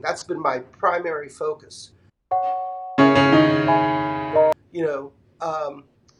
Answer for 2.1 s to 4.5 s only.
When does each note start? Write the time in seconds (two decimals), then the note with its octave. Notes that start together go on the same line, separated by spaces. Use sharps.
2.31 C#5 F#5 C#6
2.98 C#3 C#4 A#4 E5 G#5 C#6
3.15 C#3 C#4
3.32 D#3 D#4
3.66 C#5 E5 G#5 B5
4.33 A#4 D#5 A#5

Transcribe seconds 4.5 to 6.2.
you know. Um,